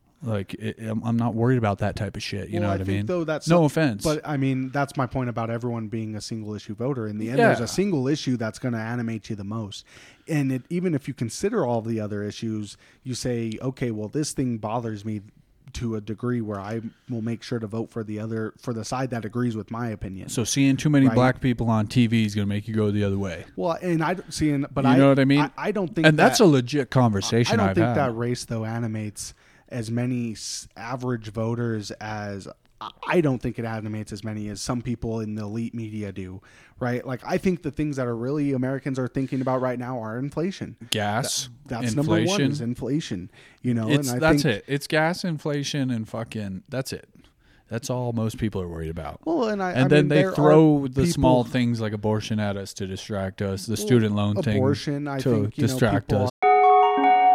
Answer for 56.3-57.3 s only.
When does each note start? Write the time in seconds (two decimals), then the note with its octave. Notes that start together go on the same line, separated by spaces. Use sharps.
56.42 G#4 F#5
56.63 C#6
56.70 G#4
56.83 A#5
56.97 C#4
57.04 F#5